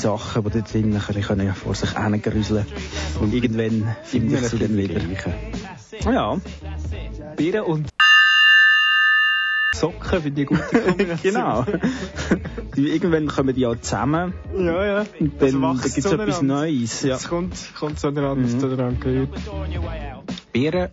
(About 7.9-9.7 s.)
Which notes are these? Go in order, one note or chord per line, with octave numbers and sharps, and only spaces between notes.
D#6 G6 A6 F7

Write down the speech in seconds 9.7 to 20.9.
Socken finde ich eine gute Kombination. genau. Die, irgendwann kommen die ja zusammen. Ja, ja. Und dann, dann wächst gibt es etwas. Neues. Ja. Es kommt, kommt zueinander, mhm. zueinander gehört. Beeren